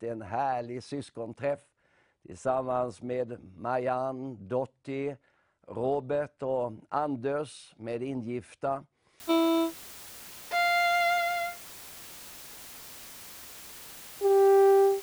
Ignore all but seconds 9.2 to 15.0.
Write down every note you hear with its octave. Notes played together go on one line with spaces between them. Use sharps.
E4
F5
G4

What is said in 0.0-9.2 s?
en härlig syskonträff tillsammans med Marianne, Dottie, Robert och Anders med ingifta.